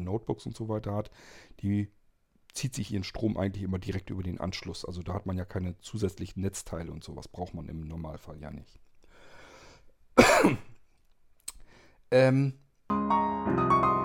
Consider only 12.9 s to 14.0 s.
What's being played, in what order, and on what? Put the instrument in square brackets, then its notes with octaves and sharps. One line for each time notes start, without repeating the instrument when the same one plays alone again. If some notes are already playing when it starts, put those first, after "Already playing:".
Already playing: [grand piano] C#2 C#3 G#3 C6 D#6
A#5 C#6
C2 C3 F3
D#6
C#6
C6 D#6